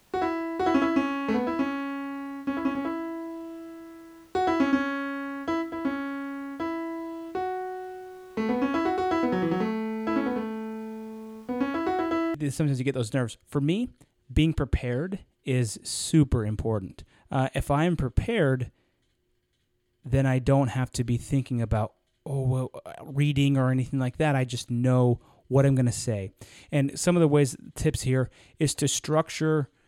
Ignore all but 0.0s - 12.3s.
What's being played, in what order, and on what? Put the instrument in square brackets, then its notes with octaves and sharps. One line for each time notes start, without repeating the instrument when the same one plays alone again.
[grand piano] F#4
E4
F#4
E4
C#4
E4
C#4
A3
B3
E4
C#4
C#4
E4
C#4
C#4
E4
F#4
E4
C#4
C#4
E4
E4
C#4
E4
F#4
A3
B3
C#4
E4
F#4
F#4
E4
B3
F#3
E3
F#3
A3
E4
C#4
B3
A3
B3
C#4
E4
F#4
E4
E4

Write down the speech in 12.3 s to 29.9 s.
sometimes you get those nerves. For me, being prepared is super important. Uh, if I'm prepared, then I don't have to be thinking about oh well, uh, reading or anything like that. I just know what I'm going to say. And some of the ways tips here is to structure